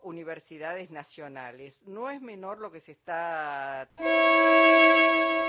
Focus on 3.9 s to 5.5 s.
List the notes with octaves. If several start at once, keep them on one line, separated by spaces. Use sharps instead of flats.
E4 C#5